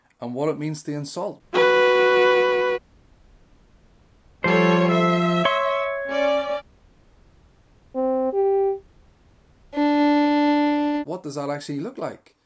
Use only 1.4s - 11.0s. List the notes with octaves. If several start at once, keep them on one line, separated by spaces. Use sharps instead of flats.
F#4 B4
F3 G3 A4 C5 C#5
E5
C#5 C6
C#4 D5
C4
G4
D4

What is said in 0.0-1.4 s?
and what it means to insult.